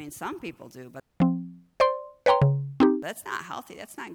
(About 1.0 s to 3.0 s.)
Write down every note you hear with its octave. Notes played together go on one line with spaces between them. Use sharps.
F3 C4
C5 D5 C6
B4 C#5 G5 A#5 C6
C#3
C4 D#4 G4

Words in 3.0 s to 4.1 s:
that's not healthy. That's not